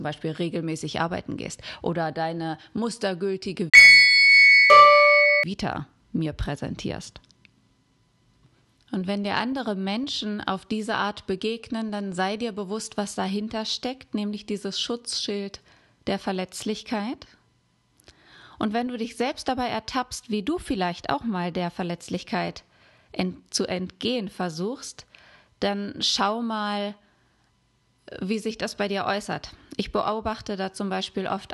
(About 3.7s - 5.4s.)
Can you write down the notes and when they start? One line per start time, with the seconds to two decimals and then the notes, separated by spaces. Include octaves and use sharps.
3.74 B6 C#7
4.70 D5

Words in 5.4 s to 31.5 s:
Vita mir präsentierst. Und wenn dir andere Menschen auf diese Art begegnen, dann sei dir bewusst, was dahinter steckt, nämlich dieses Schutzschild der Verletzlichkeit. Und wenn du dich selbst dabei ertappst, wie du vielleicht auch mal der Verletzlichkeit ent zu entgehen versuchst, dann schau mal, wie sich das bei dir äußert. Ich beobachte da zum Beispiel oft